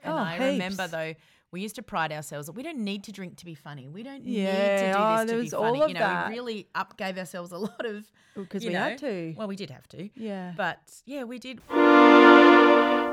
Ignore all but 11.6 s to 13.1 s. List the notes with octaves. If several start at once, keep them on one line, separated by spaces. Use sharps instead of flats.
B3 D4 F4 A#4 D5